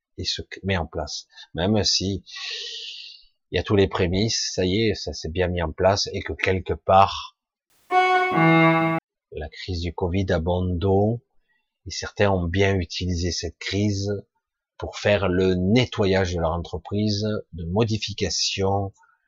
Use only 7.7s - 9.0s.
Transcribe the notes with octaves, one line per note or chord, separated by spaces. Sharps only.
F#4
E3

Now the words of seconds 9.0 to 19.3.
la crise du Covid a bon et certains ont bien utilisé cette crise pour faire le nettoyage de leur entreprise, de modification,